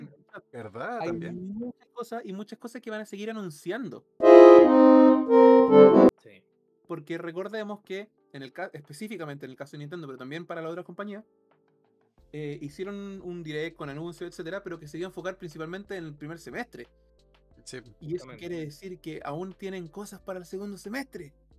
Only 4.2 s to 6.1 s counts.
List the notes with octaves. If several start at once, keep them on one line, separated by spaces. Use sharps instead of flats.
E4 F4 G#4 C5 D#5 E5
C4 D#4
C4 A#4
D3 G3 C4 D4 A4
G3 G#3 B3 C4 E4 F#4